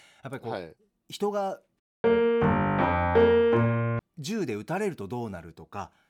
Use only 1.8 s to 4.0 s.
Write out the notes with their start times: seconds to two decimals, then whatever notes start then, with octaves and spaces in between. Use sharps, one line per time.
2.04 A#3
2.42 G1
2.78 F2
3.15 A#3
3.53 A#2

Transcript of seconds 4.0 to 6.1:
銃で撃たれるとどうなるとか